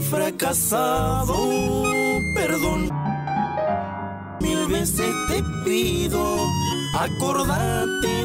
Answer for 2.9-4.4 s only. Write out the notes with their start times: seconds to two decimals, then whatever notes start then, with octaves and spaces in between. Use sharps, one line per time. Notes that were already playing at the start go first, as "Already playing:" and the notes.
Already playing: F2 D3
3.05 F2 G5
3.27 G5
3.36 F2 G#5
3.57 D#5
3.67 G2 F5
3.98 G2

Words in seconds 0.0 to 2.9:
fracasado, perdón